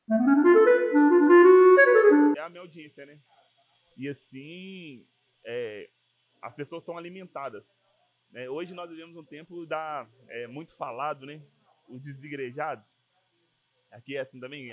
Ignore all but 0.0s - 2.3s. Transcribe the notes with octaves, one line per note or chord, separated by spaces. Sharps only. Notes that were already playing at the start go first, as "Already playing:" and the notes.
A3
B3
C#4
D4
F4
A4
B4
D4
F4
D4
F4
F#4
C#5
B4
A4
G#4
D4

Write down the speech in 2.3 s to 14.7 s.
é a minha audiência, né? E assim, é, as pessoas são alimentadas. né? Hoje nós vivemos um tempo da, é, muito falado, né? Os desigrejados. Aqui é assim também,